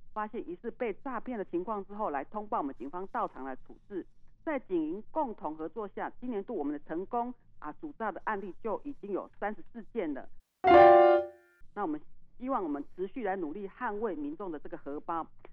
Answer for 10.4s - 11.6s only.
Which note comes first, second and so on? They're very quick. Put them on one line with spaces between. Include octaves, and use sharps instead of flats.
F#4 F5 F4 D5 G5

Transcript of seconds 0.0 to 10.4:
发现疑似被诈骗的情况之后，来通报我们警方到场来处置。在警银共同合作下，今年度我们的成功。啊，主诈的案例就已经有三十四件了。